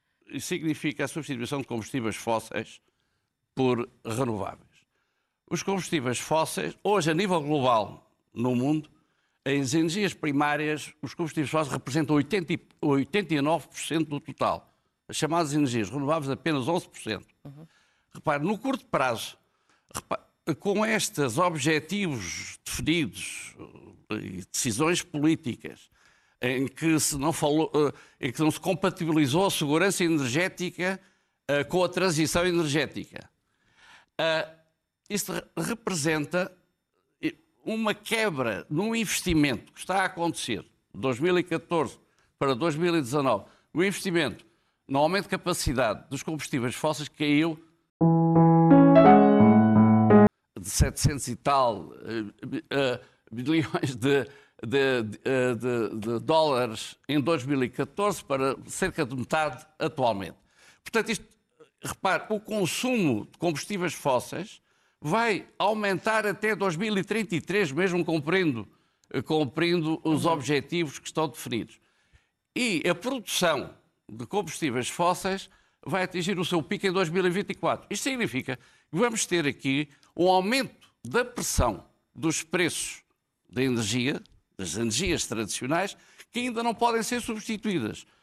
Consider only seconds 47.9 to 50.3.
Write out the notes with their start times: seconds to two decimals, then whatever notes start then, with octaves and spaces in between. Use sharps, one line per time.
48.01 E3
48.35 E3
48.70 C#4
48.95 E5
49.04 G#3 F#5
49.40 A2
49.75 A2
50.10 G#3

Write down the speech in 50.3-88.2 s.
de 700 e tal uh, bilhões de, de, de, de, dólares em 2014 para cerca de metade atualmente. Portanto, isto, repare, o consumo de combustíveis fósseis vai aumentar até 2033, mesmo cumprindo, cumprindo os uhum. objetivos que estão definidos. E a produção de combustíveis fósseis vai atingir o seu pico em 2024. Isto significa vamos ter aqui um aumento da pressão dos preços da energia, das energias tradicionais, que ainda não podem ser substituídas